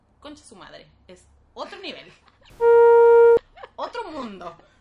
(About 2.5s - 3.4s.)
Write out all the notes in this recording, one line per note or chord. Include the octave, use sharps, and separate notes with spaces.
A#4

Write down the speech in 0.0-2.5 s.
concha su madre, es otro nivel.